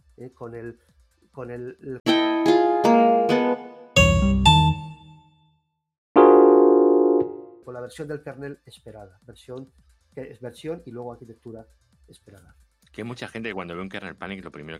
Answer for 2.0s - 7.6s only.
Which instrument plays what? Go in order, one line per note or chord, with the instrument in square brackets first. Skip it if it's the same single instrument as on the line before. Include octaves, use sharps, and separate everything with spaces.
[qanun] E4 A4 D#5 G5
F4 G#4
G#3 A#3
G#3 B3 A4
[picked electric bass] B1 E2 G2 [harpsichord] C#5
[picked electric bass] G1 C2 G3
[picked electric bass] E2 D#3 [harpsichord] A5
[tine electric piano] D4 F4 F#4 G#4 A#4 C5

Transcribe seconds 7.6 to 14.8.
con la versión del kernel esperada, versión, que es versión y luego arquitectura esperada. Que mucha gente cuando ve un kernel panic lo primero